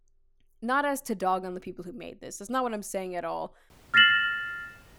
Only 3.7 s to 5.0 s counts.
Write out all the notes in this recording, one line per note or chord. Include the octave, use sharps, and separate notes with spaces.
F6 A6 A#6 C7 E7 F#7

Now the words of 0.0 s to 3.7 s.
not as to dog on the people who made this. That's not what I'm saying at all.